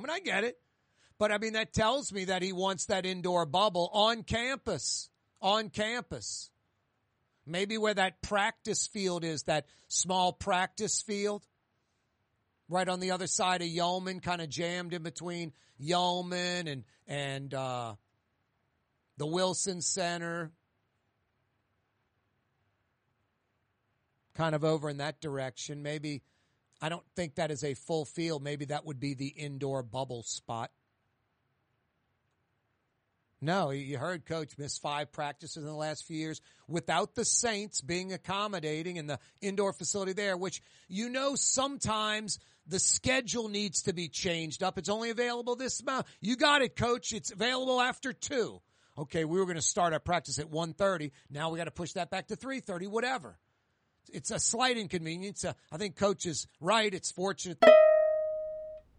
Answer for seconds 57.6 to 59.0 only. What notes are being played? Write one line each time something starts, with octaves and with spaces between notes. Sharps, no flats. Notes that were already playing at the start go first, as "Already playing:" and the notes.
D#5 E5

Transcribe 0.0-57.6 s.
and I get it. But I mean, that tells me that he wants that indoor bubble on campus, on campus. Maybe where that practice field is, that small practice field, right on the other side of Yulman, kind of jammed in between Yulman and and uh, the Wilson Center, kind of over in that direction. Maybe I don't think that is a full field. Maybe that would be the indoor bubble spot. No, you heard coach miss five practices in the last few years without the Saints being accommodating in the indoor facility there, which you know sometimes the schedule needs to be changed up. It's only available this month. You got it, coach. It's available after two. Okay, we were going to start our practice at 1.30. Now we got to push that back to 3.30, whatever. It's a slight inconvenience. Uh, I think coach is right. It's fortunate